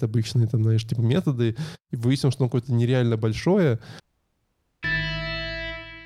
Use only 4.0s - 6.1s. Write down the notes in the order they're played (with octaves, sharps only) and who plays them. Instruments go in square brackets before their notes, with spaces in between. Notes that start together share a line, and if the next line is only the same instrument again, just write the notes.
[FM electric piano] G#1 A2 D#3 [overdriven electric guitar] E4 [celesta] A6